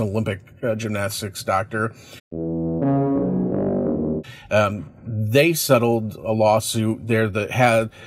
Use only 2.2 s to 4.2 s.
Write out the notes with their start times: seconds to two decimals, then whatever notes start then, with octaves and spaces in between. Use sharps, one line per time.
2.32 E2
2.81 C#3
3.15 B1
3.49 G1
3.85 D#2